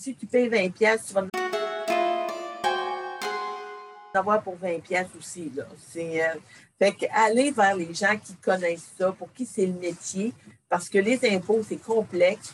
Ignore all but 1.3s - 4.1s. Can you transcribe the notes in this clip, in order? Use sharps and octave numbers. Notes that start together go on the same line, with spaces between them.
F#4 F#5
G#4 E5 F#5
E4 F4 D#5
D5
F#4 C5 G5 G#5
G#4 F#5 C6